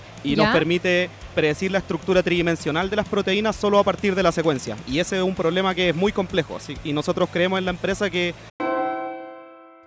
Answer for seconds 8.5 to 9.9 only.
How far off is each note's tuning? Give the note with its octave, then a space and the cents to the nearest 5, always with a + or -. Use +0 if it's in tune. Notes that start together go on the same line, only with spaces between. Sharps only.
E4 +0 C5 -5 G5 -45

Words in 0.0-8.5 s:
y nos permite predecir la estructura tridimensional de las proteínas solo a partir de la secuencia. Y ese es un problema que es muy complejo. Y nosotros creemos en la empresa que